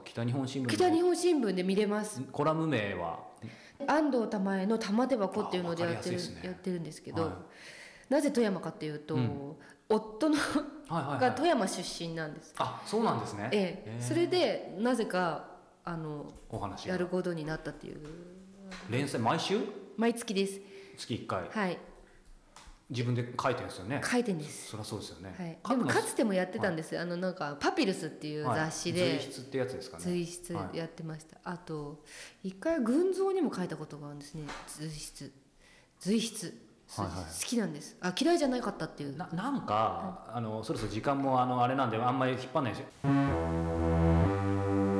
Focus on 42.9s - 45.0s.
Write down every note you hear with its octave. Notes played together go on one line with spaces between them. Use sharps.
C#3
E2
E2
G2